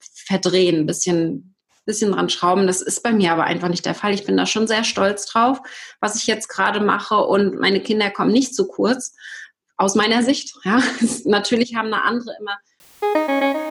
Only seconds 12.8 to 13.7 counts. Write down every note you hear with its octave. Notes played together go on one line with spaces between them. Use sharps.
G#4
D#4
C#4
C#4
D#4